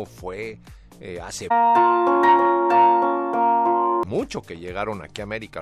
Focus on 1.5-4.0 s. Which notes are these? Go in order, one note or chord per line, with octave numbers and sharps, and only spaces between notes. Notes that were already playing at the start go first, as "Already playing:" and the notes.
Already playing: A#3 A#5
F4 A5
C#4
A#5
C#4
A#3 A5
C#4
A#3
F4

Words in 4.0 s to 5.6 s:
mucho que llegaron aquí a América